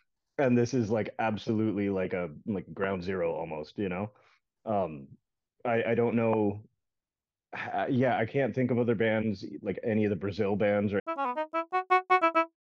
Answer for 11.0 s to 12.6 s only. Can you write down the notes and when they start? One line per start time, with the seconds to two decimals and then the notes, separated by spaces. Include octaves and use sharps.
11.08 E4
11.18 C#4
11.26 B3
11.36 D#4
11.54 E4
11.73 F#4
11.91 F#4
12.11 F#4
12.22 E4
12.36 E4